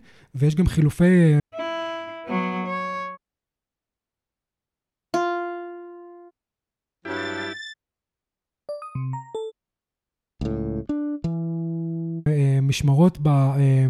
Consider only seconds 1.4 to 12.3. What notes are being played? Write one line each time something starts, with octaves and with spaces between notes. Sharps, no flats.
E4
F#3 B3
C#5
F4
G2 F#3 E4 G4 A6
D5
D#6
C3
A#5
A4
C#2 A2
D4
E3